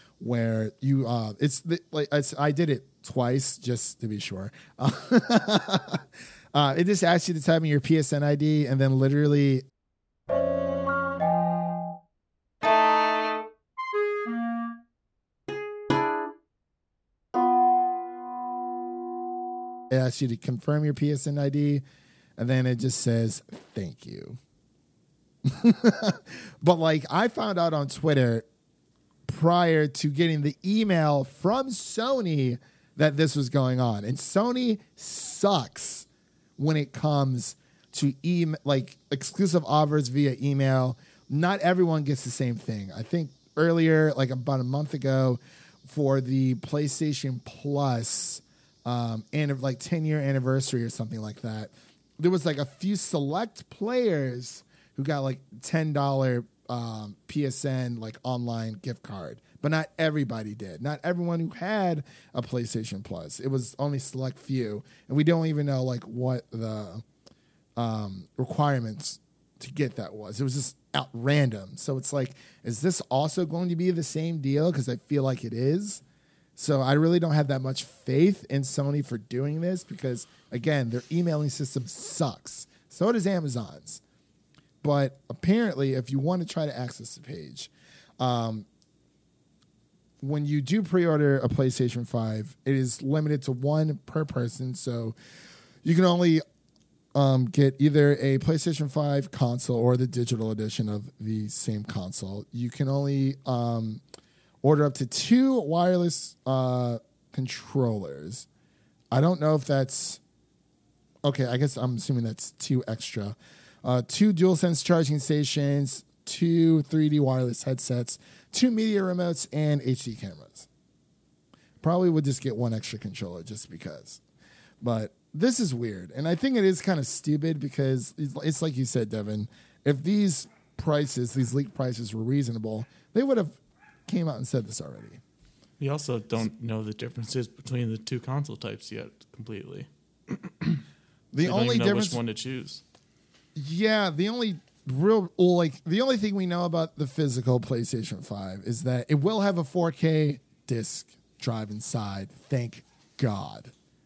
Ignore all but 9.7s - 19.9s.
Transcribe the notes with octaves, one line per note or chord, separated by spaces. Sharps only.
F2 C#4 C5 D5 E5
C#6 F6
F3 D#5 G5 G#5
A3 D#4 E4 A5
C6
G#4
A#3
G#4
D4 E4 G#4 D5
B3 F4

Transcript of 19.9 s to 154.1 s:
asks you to confirm your PSN ID, and then it just says thank you. but like I found out on Twitter prior to getting the email from Sony that this was going on. And Sony sucks when it comes to email like exclusive offers via email. Not everyone gets the same thing. I think earlier, like about a month ago, for the PlayStation Plus um, and like 10 year anniversary or something like that, there was like a few select players who got like $10 um, PSN like online gift card, but not everybody did. Not everyone who had a PlayStation Plus. It was only select few, and we don't even know like what the um, requirements to get that was. It was just out random. So it's like, is this also going to be the same deal? Because I feel like it is. So I really don't have that much faith in Sony for doing this because again, their emailing system sucks. So does Amazon's. But apparently, if you want to try to access the page, um, when you do pre-order a PlayStation 5, it is limited to one per person. So you can only um, get either a PlayStation 5 console or the digital edition of the same console. You can only um, order up to two wireless uh, controllers. I don't know if that's okay. I guess I'm assuming that's two extra. Uh, two DualSense charging stations, two 3D wireless headsets, two media remotes, and HD cameras. Probably would just get one extra controller just because. But this is weird. And I think it is kind of stupid because it's, it's like you said, Devin. If these prices, these leak prices were reasonable, they would have came out and said this already. We also don't know the differences between the two console types yet completely. The We don't only difference which one to choose. Yeah, the only real like the only thing we know about the physical PlayStation 5 is that it will have a 4K disc drive inside. Thank God.